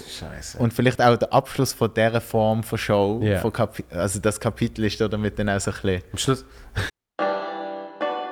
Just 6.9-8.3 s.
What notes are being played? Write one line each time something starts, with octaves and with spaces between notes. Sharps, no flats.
E3 G3 D4
D4 F#4 B4 D5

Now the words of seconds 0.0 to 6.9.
Scheiße. Und vielleicht auch der Abschluss von dieser Form von Show. Ja. Von also das Kapitel ist da damit dann auch so ein bisschen Am Schluss,